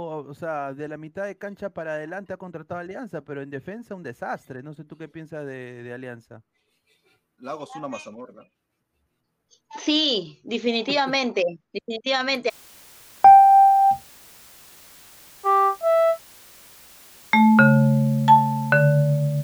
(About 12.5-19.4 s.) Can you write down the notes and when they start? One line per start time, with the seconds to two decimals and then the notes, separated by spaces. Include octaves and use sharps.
13.24 G5
15.45 G4
15.83 E5
17.33 A3
17.59 C#3
18.28 A5
18.72 D3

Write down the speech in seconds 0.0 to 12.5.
o sea, de la mitad de cancha para adelante ha contratado a Alianza, pero en defensa un desastre? No sé tú qué piensas de, de Alianza. Lagos una mazamorra. Sí, definitivamente, definitivamente.